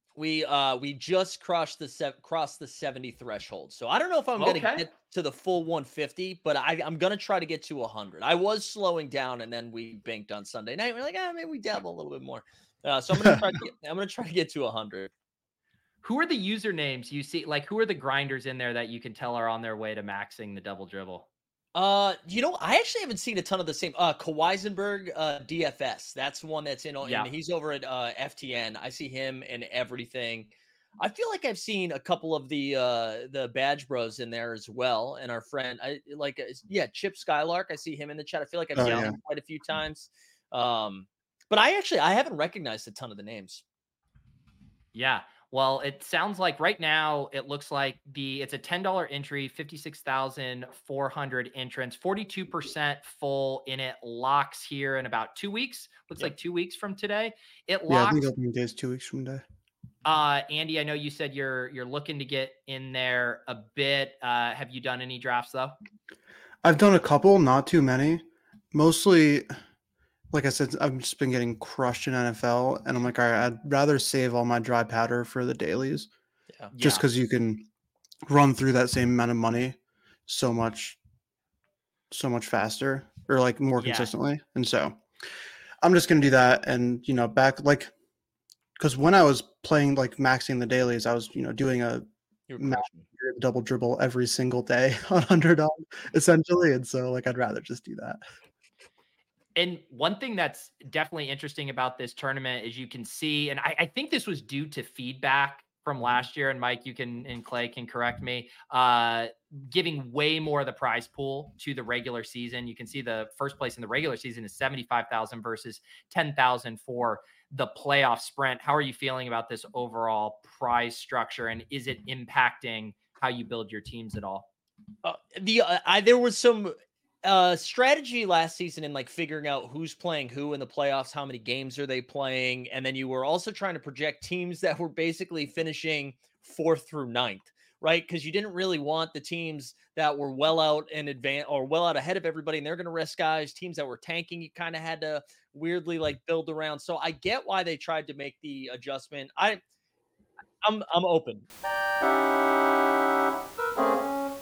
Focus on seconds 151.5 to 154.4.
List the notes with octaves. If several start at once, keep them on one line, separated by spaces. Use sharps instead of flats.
D5 G5 A#5 G6
C#4 D#4 E4 G4 E5 F#5
A#4 B4 E6
A3 A#3 C4 C#4 G#4
C#4